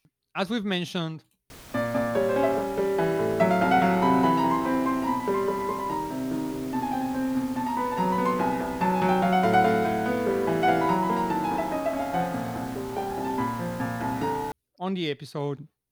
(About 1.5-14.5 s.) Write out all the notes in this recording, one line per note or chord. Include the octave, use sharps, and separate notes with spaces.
A#2 D5
A#2 D5
G3 C#5
C5
C#4
E5
G3
G3
E3
A2
F#3 E5
F5
C2 F5
F#5
F#3 F5
C3 B5
E3 B5
A#5
E3
C6
C4 B5
C4 C6
A#5
B2 B5
B5
G3
C6
G3 B5
B5
G3 C6
B5
D#3 A#5
C3
D#3
C3
B2 A5
G#5
C4 G5
G#5
C4
B2
B2 A5
A#5
B3 B5
A5
F#3 A#5
B5
B3
C6
C2 G#5
C2
F#3 A5
G#5
F#3
G5
F#3 F5
F#5
A2 F5
F#5
A2 F5
A2
B3
G3
E3
F#5
E3 F5
B5
F#3 A#5
B5
A#3
A#5
D#3 A5
G#5
D#2
E5
C#4 D#5
E5
C#4
F5
F3 F#5
A#2
C2
G3
G3 G5
G#5
C2
A5
A#2 B5
F3
A#2
C2
D3 A#5